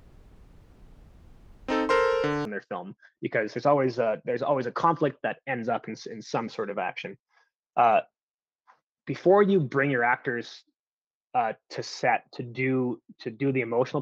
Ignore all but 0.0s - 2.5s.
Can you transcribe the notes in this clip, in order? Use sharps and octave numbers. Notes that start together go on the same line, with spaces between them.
C4 D#4 A4
A4 A#4 C5 C6
D3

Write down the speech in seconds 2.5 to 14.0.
in their film, because there's always a there's always a conflict that ends up in in some sort of action. Uh, before you bring your actors uh, to set to do to do the emotional